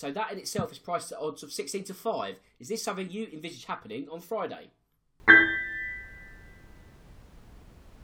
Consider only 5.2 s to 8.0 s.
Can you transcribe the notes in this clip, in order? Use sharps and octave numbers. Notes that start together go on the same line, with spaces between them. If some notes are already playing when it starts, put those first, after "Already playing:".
G6 A6 B6